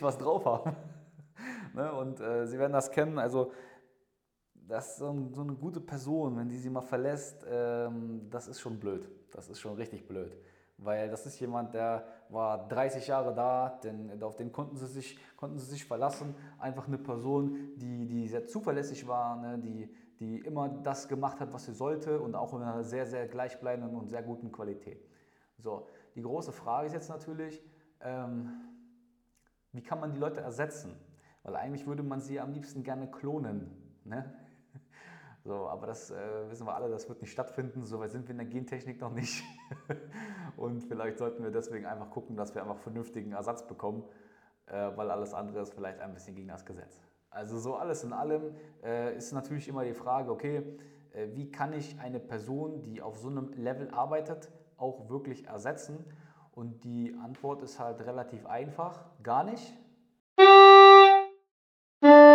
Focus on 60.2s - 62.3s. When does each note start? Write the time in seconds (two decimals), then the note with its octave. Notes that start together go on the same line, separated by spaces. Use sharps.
60.39 G4
62.04 D4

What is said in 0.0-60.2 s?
was drauf haben. Ne, und äh, Sie werden das kennen, also das ist so, eine gute Person, wenn die sie mal verlässt, ähm, das ist schon blöd. Das ist schon richtig blöd weil das ist jemand, der war 30 Jahre da, denn auf den konnten sie sich, konnten sie sich verlassen. Einfach eine Person, die, die sehr zuverlässig war, ne, die, die immer das gemacht hat, was sie sollte und auch in einer sehr, sehr gleichbleibenden und sehr guten Qualität. So, die große Frage ist jetzt natürlich, ähm, wie kann man die Leute ersetzen? Weil eigentlich würde man sie am liebsten gerne klonen. Ne? So, aber das äh, wissen wir alle, das wird nicht stattfinden. So weit sind wir in der Gentechnik noch nicht. und vielleicht sollten wir deswegen einfach gucken, dass wir einfach vernünftigen Ersatz bekommen, äh, weil alles andere ist vielleicht ein bisschen gegen das Gesetz. Also so alles in allem äh, ist natürlich immer die Frage, okay, äh, wie kann ich eine Person, die auf so einem Level arbeitet, auch wirklich ersetzen? Und die Antwort ist halt relativ einfach, gar nicht.